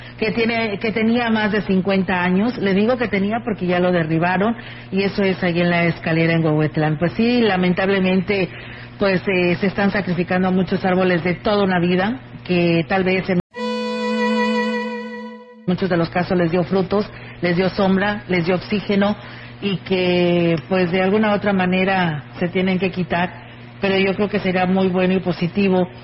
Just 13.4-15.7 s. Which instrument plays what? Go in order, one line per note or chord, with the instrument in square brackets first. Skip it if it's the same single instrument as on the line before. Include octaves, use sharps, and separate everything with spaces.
[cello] A3 B4